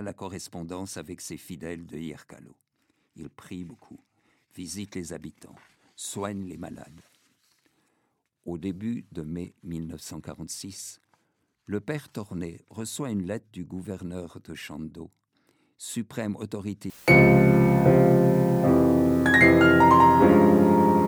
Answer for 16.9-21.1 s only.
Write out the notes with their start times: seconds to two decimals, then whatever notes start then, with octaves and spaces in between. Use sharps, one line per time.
17.08 C#2 C3 F3 C#7
17.86 C#2 C3 F3
18.64 F2 C3 E3
19.26 G#6
19.34 A#6
19.41 F2 C3 E3 C7
19.61 F6
19.80 A#5
19.91 C6
20.00 A#5
20.19 G2 F3 G#3 C#4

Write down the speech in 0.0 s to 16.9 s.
la correspondance avec ses fidèles de Yerkalo. Il prie beaucoup, visite les habitants, soigne les malades. Au début de mai 1946, le père Torné reçoit une lettre du gouverneur de Chando, suprême autorité